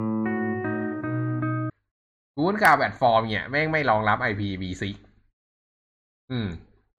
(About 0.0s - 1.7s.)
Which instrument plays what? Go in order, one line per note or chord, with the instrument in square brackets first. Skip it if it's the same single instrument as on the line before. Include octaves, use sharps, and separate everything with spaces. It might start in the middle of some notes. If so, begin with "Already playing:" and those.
Already playing: [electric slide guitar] A2
[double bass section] G#2 [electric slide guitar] F#4
[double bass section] A2 [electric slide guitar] D#4
[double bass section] B2 [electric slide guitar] D#4
[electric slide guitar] D#4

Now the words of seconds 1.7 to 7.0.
Google Cloud Platform เนี่ยแม่งไม่รองรับ IPv6 อืม